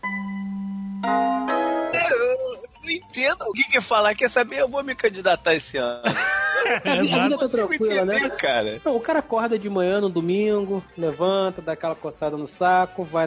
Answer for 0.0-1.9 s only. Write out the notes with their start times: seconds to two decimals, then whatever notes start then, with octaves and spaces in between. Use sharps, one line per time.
0.03 G3 B5
1.03 G#3 C4 A#4 F5 A#5
1.48 D#4 E4 B4 C#5 D#5 E5 G#5